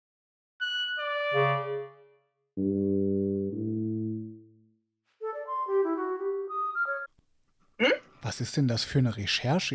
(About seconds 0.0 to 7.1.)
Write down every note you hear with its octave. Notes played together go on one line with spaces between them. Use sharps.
F#6
D5
C#3
G2
A2
A4
D5
C6
G4
E4
F#4
G4
D#6
F6
C#5